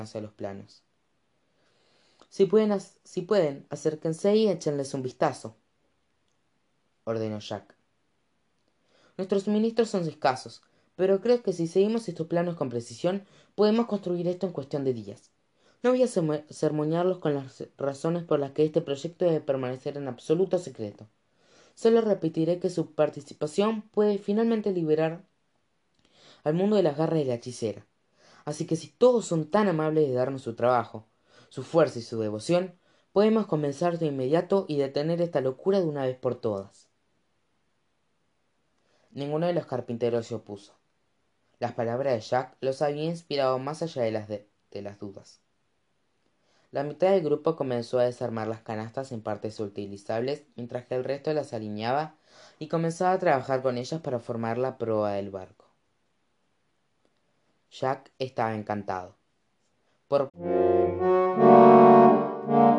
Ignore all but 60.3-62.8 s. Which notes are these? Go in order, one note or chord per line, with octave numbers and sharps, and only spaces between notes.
F#2 F3
F#3 F#4
D3 G3 A3 A#3 F#4
D3 G#3 A#3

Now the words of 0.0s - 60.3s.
hacia los planos. Si pueden, si pueden acérquense y échenles un vistazo, ordenó Jack. Nuestros suministros son escasos, pero creo que si seguimos estos planos con precisión, podemos construir esto en cuestión de días. No voy a sermonearlos con las razones por las que este proyecto debe permanecer en absoluto secreto. Solo repetiré que su participación puede finalmente liberar al mundo de las garras de la hechicera. Así que si todos son tan amables de darnos su trabajo, su fuerza y su devoción, podemos comenzar de inmediato y detener esta locura de una vez por todas. Ninguno de los carpinteros se opuso. Las palabras de Jack los había inspirado más allá de las, de las dudas. La mitad del grupo comenzó a desarmar las canastas en partes utilizables, mientras que el resto las alineaba y comenzaba a trabajar con ellas para formar la proa del barco. Jack estaba encantado. Por